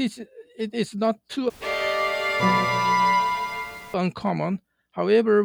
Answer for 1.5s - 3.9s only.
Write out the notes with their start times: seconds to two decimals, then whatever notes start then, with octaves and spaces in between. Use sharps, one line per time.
1.61 A3 G4 D5 D#5 F5
2.40 B2 F#3 B5